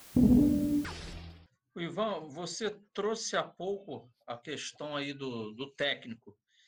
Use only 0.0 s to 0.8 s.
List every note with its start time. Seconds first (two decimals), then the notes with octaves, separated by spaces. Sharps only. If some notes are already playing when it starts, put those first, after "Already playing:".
0.16 B3
0.23 G#3
0.30 B3
0.37 D4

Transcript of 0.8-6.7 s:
Ivan, você trouxe há pouco a questão aí do, do técnico.